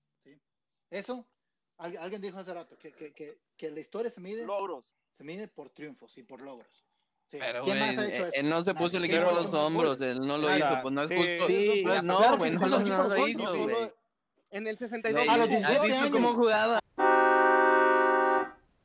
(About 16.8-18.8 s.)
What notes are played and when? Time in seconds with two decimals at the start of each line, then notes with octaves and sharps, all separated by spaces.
16.98 C4 D#4 F#4 G4